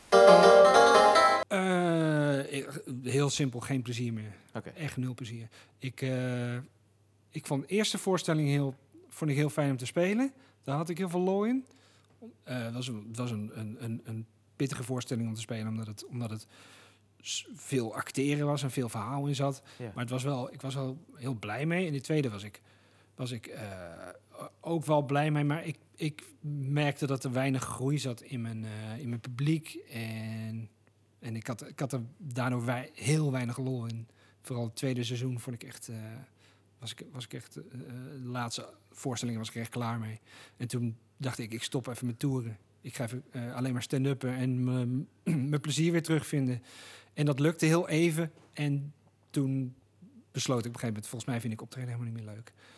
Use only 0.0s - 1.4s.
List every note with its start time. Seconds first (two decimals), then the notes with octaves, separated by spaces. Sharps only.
0.12 G3 A#3
0.28 F3 G#3
0.43 G3 A#3
0.65 C4
0.74 A#3 C#4
0.86 C#4
0.95 G#3 C4
1.15 C4 E4